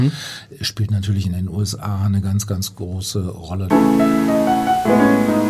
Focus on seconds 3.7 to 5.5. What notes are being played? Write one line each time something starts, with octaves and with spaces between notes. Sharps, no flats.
C#3 E3 A3
E5
D#5
F#5
F#5
A2 G#3 B3
C#4
D#4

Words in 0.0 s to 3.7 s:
spielt natürlich in den USA eine ganz, ganz große Rolle.